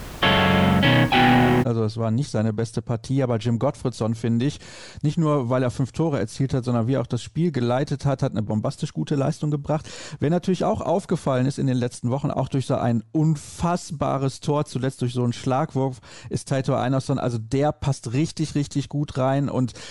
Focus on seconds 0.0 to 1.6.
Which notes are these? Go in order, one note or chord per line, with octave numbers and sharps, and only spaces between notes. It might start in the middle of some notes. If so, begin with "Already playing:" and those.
C#2 F#2 G#3 F4 A4 C#5
B2 D#3 C#4
D#2 B2 B3 F#4 G5 G#5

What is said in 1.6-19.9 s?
Also es war nicht seine beste Partie. Aber Jim Gottfriedson finde ich, nicht nur weil er fünf Tore erzielt hat, sondern wie er auch das Spiel geleitet hat, hat eine bombastisch gute Leistung gebracht. Wer natürlich auch aufgefallen ist in den letzten Wochen, auch durch so ein unfassbares Tor, zuletzt durch so einen Schlagwurf, ist Taito Einerson. Also der passt richtig, richtig gut rein und